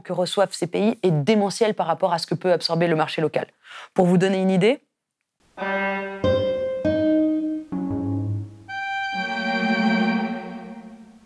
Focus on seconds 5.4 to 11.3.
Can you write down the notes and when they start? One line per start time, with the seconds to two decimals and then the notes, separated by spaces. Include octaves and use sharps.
5.58 G3
6.24 C5
6.85 D#4
7.72 F#3 C#4 E4
7.90 G#2
8.69 G5
9.15 F#3 A3 A#3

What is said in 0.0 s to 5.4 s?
que reçoivent ces pays est démentiel par rapport à ce que peut absorber le marché local. Pour vous donner une idée,